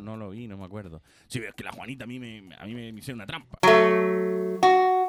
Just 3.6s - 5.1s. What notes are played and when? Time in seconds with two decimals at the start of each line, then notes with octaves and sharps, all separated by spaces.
3.63 F#3 A3
4.63 F#4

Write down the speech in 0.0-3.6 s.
no lo vi, no me acuerdo. Sí, es que la Juanita a mí me, a mí me, me hicieron una trampa.